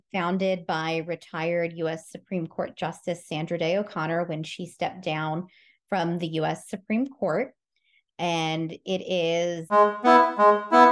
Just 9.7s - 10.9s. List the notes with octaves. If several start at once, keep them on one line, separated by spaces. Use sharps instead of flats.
G#3
B3 E4
G#3
B3 E4